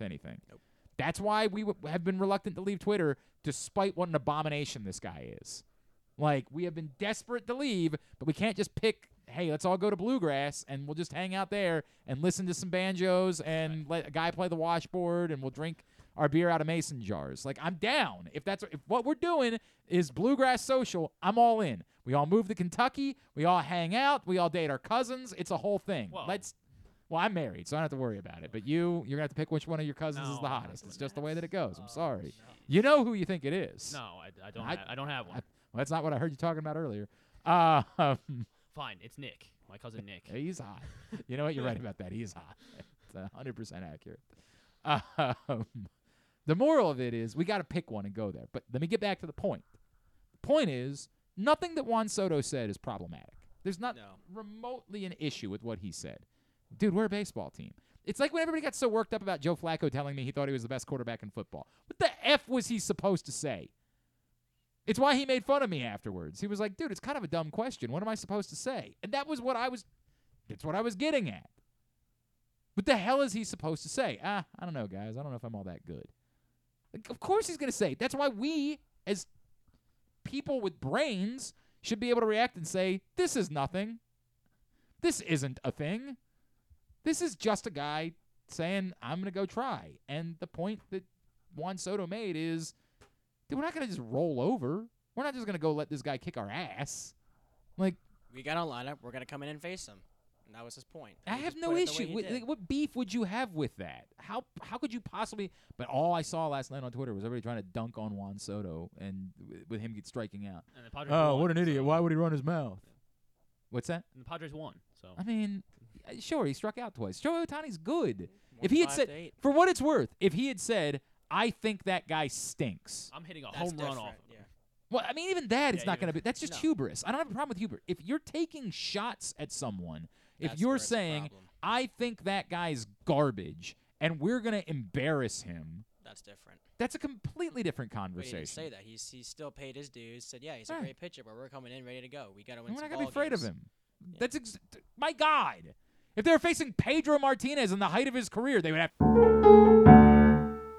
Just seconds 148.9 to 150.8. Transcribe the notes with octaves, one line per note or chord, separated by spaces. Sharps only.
D2
A#4
A4
A3 G#4
A4
D2